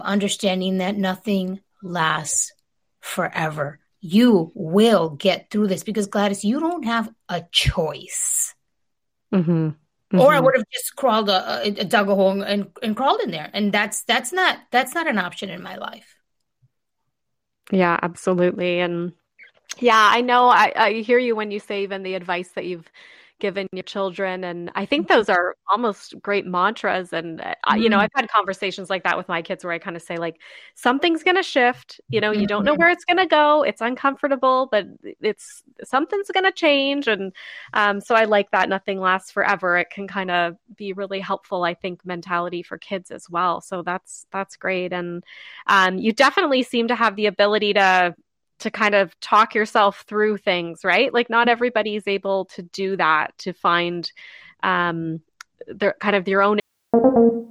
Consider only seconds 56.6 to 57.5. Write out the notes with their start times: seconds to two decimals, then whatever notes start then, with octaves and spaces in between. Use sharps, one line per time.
56.94 A#3
57.04 C4
57.16 A#3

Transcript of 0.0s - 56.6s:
understanding that nothing lasts forever. You will get through this because Gladys, you don't have a choice. Mm-hmm. Mm-hmm. Or I mm-hmm. would have just crawled a, a, dug a hole and, and crawled in there, and that's that's not that's not an option in my life. Yeah, absolutely, and yeah, I know. I, I hear you when you say even the advice that you've given your children and i think those are almost great mantras and mm-hmm. you know mm-hmm. i've had conversations like that with my kids where i kind of say like something's going to shift you know you don't know mm-hmm. where it's going to go it's uncomfortable but it's something's going to change and um, so i like that nothing lasts forever it can kind of be really helpful i think mentality for kids as well so that's that's great and um, you definitely seem to have the ability to to kind of talk yourself through things, right? Like not everybody's able to do that to find um their kind of their own